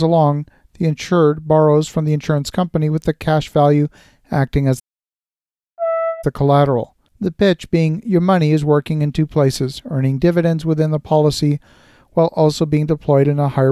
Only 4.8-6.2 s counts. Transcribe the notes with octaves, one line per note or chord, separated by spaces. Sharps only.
E5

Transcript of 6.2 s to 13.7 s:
the collateral. The pitch being your money is working in two places, earning dividends within the policy while also being deployed in a higher